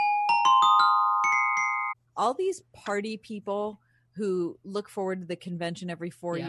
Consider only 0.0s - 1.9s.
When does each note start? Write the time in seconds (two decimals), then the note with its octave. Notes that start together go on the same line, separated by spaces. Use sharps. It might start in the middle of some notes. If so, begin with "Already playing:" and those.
Already playing: G#5
0.29 A#5
0.45 C6
0.62 D#6
0.80 F6
1.24 C#7
1.32 C7
1.57 C7